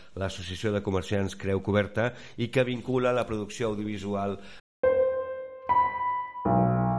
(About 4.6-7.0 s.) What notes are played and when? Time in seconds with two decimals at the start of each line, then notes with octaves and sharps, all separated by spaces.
4.83 C5
5.69 B5
6.45 B1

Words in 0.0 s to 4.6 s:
l'Associació de Comerciants Creu Coberta i que vincula la producció audiovisual